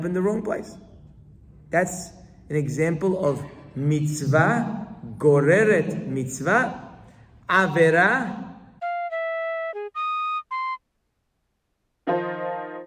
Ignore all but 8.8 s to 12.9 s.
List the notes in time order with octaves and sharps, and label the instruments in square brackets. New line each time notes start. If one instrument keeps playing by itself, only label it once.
[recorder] F5
E5
G#4
D#6
C6
[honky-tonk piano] D#3 F3 D#4 F4 C5